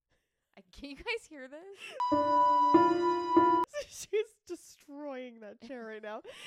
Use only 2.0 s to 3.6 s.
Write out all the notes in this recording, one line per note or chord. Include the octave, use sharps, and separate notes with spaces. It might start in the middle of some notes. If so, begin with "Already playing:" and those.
Already playing: B5
D4
F4
F4